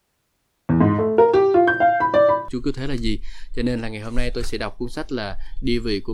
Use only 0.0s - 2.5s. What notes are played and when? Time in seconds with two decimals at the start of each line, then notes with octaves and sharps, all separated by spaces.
0.69 E2
0.81 G#2
0.98 A3
1.18 A#4
1.33 G4
1.54 F4
1.67 G6
1.80 F5
2.00 B5
2.14 D5
2.29 B5